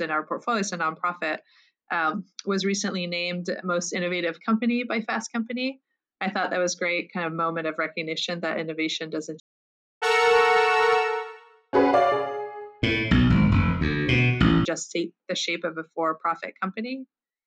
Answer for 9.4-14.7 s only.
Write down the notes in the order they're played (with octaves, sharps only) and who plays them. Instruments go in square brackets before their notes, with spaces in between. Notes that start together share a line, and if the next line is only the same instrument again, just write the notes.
[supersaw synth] A4 A#4 F#5 A#5 C#6 E6
[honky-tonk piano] C#4 F#4 G#4 B4
C#5 D5 F5
G#4
[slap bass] A2
B1
G#1
F1
D2
B2
A1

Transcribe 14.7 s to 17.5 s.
just take the shape of a for-profit company.